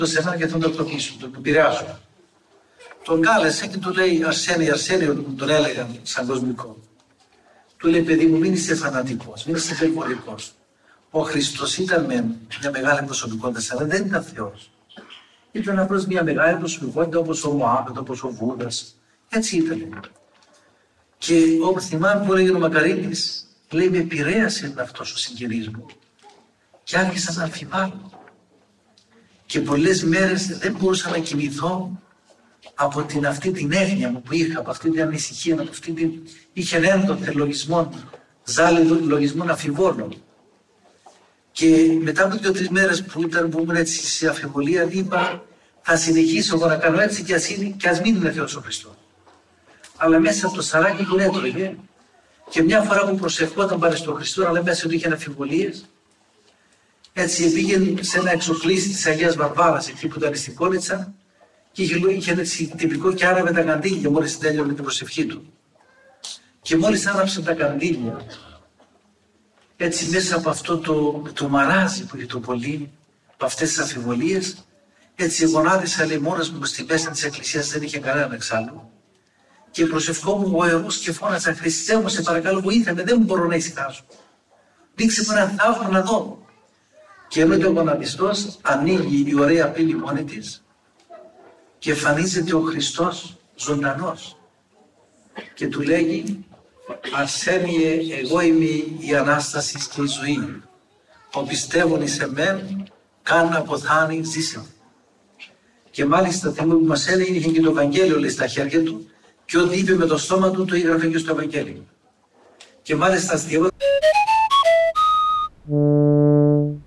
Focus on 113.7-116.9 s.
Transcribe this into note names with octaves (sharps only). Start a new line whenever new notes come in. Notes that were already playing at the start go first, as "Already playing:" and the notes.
C#5
D#5
G#5
A5
C#6
E5
D#6
D3